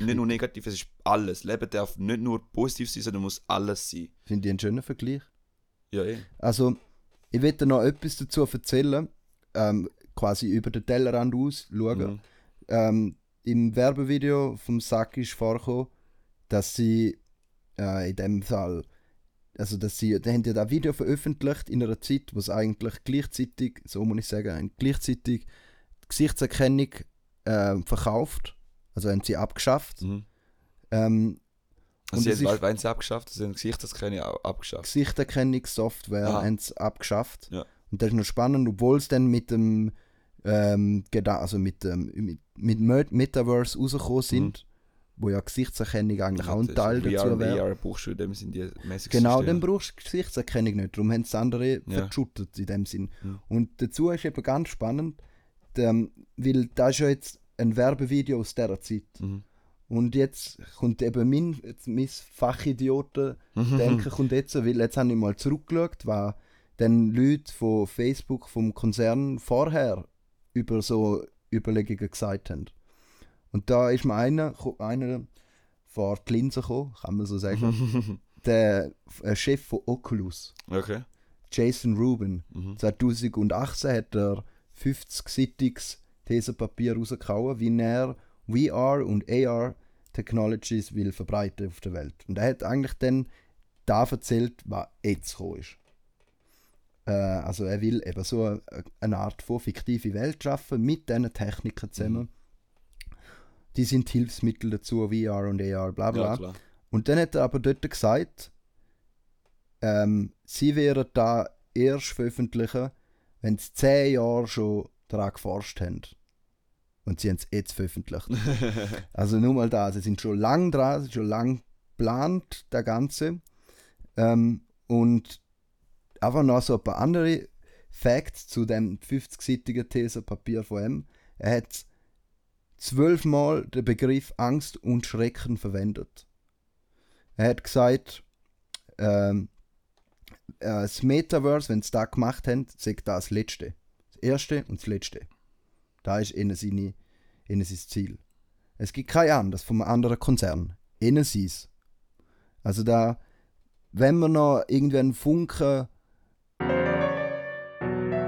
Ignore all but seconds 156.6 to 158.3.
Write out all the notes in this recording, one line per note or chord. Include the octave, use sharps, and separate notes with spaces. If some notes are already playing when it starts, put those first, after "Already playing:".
Already playing: E2 C#3 F#3
C5
D5
D5
C#5
D5
E2 B2 F#3
E5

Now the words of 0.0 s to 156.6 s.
nicht nur negativ, es ist alles. Leben darf nicht nur positiv sein, sondern muss alles sein. Finde ich einen schönen Vergleich. Ja, eh. Also, ich will dir noch etwas dazu erzählen, ähm, quasi über den Tellerrand aus schauen. Mhm. Ähm, Im Werbevideo vom Sack ist vorgekommen, dass sie äh, in dem Fall, also dass sie, die haben ja das Video veröffentlicht in einer Zeit, wo es eigentlich gleichzeitig, so muss ich sagen, gleichzeitig die Gesichtserkennung äh, verkauft, also haben sie abgeschafft. Mhm. Ähm, Also Und sie haben, wenn sie abgeschafft haben, das Gesicht, das kenne ich auch abgeschafft. Gesichterkennungssoftware Ah. haben sie abgeschafft. Ja. Und das ist noch spannend, obwohl es dann mit dem ähm, also mit dem mit, mit Met- Metaverse rausgekommen sind, wo ja Gesichtserkennung eigentlich auch ein Teil VR dazu wäre. AR brauchst du in dem sind die mäßig Genau, dann brauchst du Gesichtserkennung nicht. Darum haben sie andere Ja. verschüttet in dem Sinn. Mhm. Und dazu ist eben ganz spannend, ähm, weil da ist ja jetzt ein Werbevideo aus dieser Zeit. Mhm. Und jetzt kommt eben mein, jetzt mein Fachidioten-Denken kommt jetzt, weil jetzt habe ich mal zurückgeschaut, was dann Leute von Facebook, vom Konzern vorher über so Überlegungen gesagt haben. Und da ist mir einer, einer vor die Linse gekommen, kann man so sagen, der äh, Chef von Oculus, Okay. Jason Rubin. Mhm. 2018 hat er 50-seitiges Thesenpapier rausgehauen, wie er VR und AR Technologies will verbreiten auf der Welt. Und er hat eigentlich dann da erzählt, was jetzt gekommen ist. Äh, also er will eben so eine, eine Art von fiktive Welt schaffen mit diesen Techniken zusammen. Die sind Hilfsmittel dazu, VR und AR, bla bla. Ja. Und dann hat er aber dort gesagt, ähm, sie werden da erst veröffentlichen, wenn sie zehn Jahre schon daran geforscht haben. Und sie haben es jetzt veröffentlicht. also nur mal da, sie sind schon lang dran, sie sind schon lang geplant, der Ganze. Ähm, und einfach noch so ein paar andere Facts zu dem 50-seitigen Thesenpapier von ihm. Er hat zwölfmal den Begriff Angst und Schrecken verwendet. Er hat gesagt, ähm, äh, das Metaverse, wenn sie das gemacht haben, sagt das das Letzte. Das Erste und das Letzte. Da ist ihnen, seine, ihnen sein Ziel. Es gibt kein anderes vom anderen Konzern. Ihnen sie's. Also da, wenn man noch irgendwie einen Funken